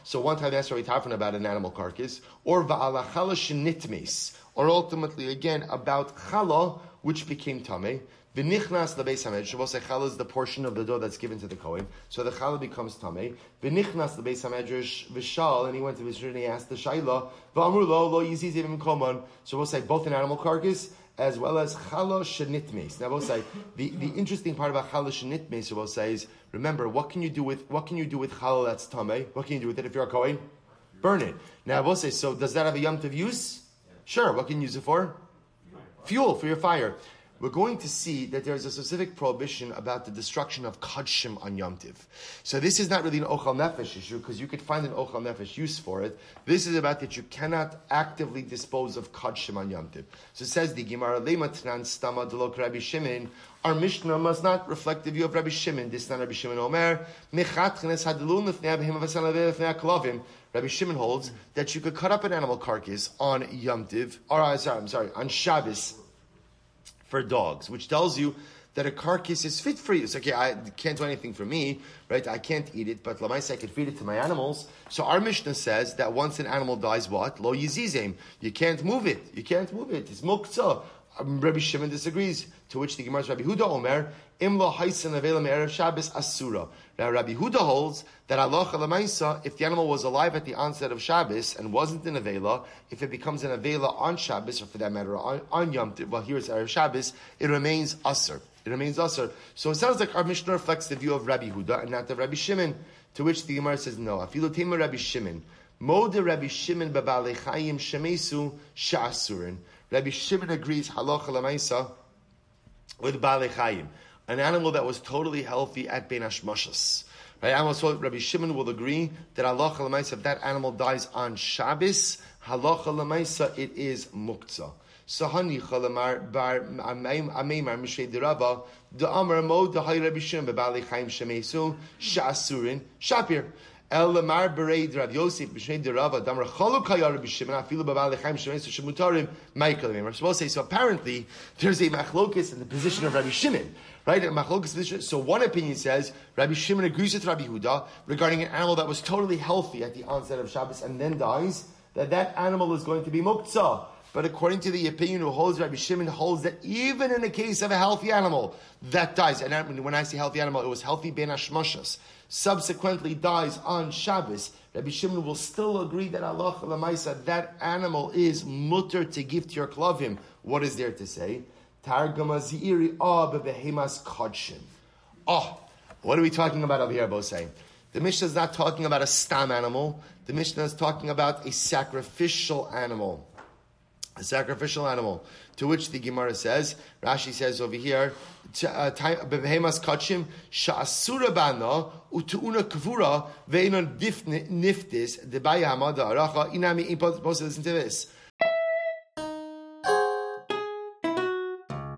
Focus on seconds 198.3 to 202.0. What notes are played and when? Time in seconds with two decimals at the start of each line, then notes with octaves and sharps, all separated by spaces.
198.41 E5
199.17 D#4
199.84 G#4 C5 C#5 F#5 G5
200.50 G#4
201.04 E4
201.17 F#4
201.70 C#2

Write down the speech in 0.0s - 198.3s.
So one time they asked Rabbi Tarfon about an animal carcass, or va'alachala shenitmes, or ultimately again about chala which became tameh. V'nichnas lebeis hamedrash. Shavuos chala is the portion of the dough that's given to the kohen, so the chala becomes tameh. V'nichnas lebeis hamedrash v'shal, and he went to Mishra and he asked the shaila. V'amru lo lo yiziz even koman. Shavuos say both an animal carcass as well as chala shenitmes. Now, both say the, the interesting part about chala shenitmes. Shavuos say is remember what can you do with what can you do with chala that's tameh? What can you do with it if you're a kohen? Burn it. Now, I will say so. Does that have a yom use? use? Sure. What can you use it for? Fuel for your fire we're going to see that there's a specific prohibition about the destruction of kadshim on Yom Tiv. So this is not really an ochal nefesh issue because you could find an ochal nefesh use for it. This is about that you cannot actively dispose of kadshim on Yom Tiv. So it says the Gemara lematnan stama delok Rabbi Shimon. Our Mishnah must not reflect the view of Rabbi Shimon. This is not Rabbi Shimon Omer. Rabbi Shimon holds that you could cut up an animal carcass on Yom Tiv, or uh, sorry, I'm sorry, on Shabbos for dogs, which tells you that a carcass is fit for you. It's okay, I can't do anything for me, right? I can't eat it, but Lamaisa, I can feed it to my animals. So our Mishnah says that once an animal dies, what? Lo yizizim. You can't move it. You can't move it. It's muktzah. Um, Rabbi Shimon disagrees, to which the Gemara Rabbi Huda Omer, Imla Haisan Avela Me'erev Shabbos Asura. Now Rabbi Huda holds that Allah Lamaisa, if the animal was alive at the onset of Shabbos and wasn't in Avela, if it becomes an Avela on Shabbos, or for that matter on, on Yom Tov, well here it's Erev Shabbos, it remains Asr. It remains Asr. So it sounds like our Mishnah reflects the view of Rabbi Huda and not of Rabbi Shimon, to which the Gemara says no. Afilu Tema Rabbi Shimon. Mode Rabbi Shimon Babalechayim Shemesu Sha'asurin. Rabbi Shimon agrees halacha lemaisa with Bale Chayim, an animal that was totally healthy at Ben Hashmashas. Right? Also, Rabbi Shimon will agree that halacha lemaisa, if that animal dies on Shabbos, halacha lemaisa, it is muktzah. Sahani chalamar bar ameimar mishrei derava the amar mo the hay Rabbi Shimon bebali chaim shemesu shasurin shapir. El Lamar Bereid Rav Yosef B'Shnei Derava Damar Chaluk Hayar Rabbi Shimon Afilu Baval Lechaim Shemesu Shemutarim Michael supposed to say so. Apparently, there's a machlokus in the position of Rabbi Shimon, right? A machlokus position. So one opinion says Rabbi Shimon agrees with Rabbi Huda regarding an animal that was totally healthy at the onset of Shabbos and then dies. That that animal is going to be muktzah. But according to the opinion who holds, Rabbi Shimon holds that even in the case of a healthy animal that dies, and when I say healthy animal, it was healthy ben hashmoshas, subsequently dies on Shabbos, Rabbi Shimon will still agree that Allah Lamaisa, that animal is mutter to give to your klavim. What is there to say? Targama zi'iri ah behemas kodshim. Oh, what are we talking about over here, Bosei? The Mishnah is not talking about a stam animal. The Mishnah is talking about a sacrificial animal a sacrificial animal. To which the Gemara says, Rashi says over here, uh, behemas kachim sha'asura bana utuuna kavura ve'enon niftis debaya hamada aracha inami to this.